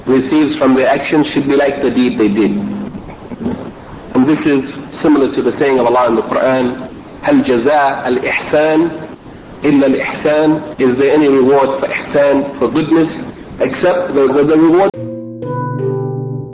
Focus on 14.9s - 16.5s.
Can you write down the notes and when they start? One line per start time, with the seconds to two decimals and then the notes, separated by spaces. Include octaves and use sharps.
14.94 A#2 E4 C5
15.42 B2 D3 B4
15.79 G4 A4